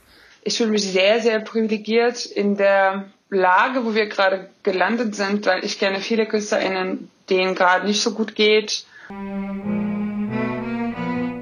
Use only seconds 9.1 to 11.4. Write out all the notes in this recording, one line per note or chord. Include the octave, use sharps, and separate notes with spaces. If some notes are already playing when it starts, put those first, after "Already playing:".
Already playing: G3
A#2 F3 G#3
B2 A3
A#3
A#2 F3 B3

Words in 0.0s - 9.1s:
Ich fühle mich sehr, sehr privilegiert in der Lage, wo wir gerade gelandet sind, weil ich kenne viele KüsterInnen, denen gerade nicht so gut geht,